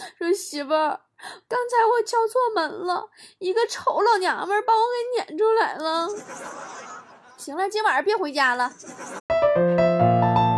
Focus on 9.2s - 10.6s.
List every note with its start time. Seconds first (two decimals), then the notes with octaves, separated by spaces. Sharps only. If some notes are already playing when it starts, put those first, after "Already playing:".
9.30 E5
9.42 D5
9.56 F3 C5
9.78 E5
10.00 A#2 F5
10.22 A5
10.36 A5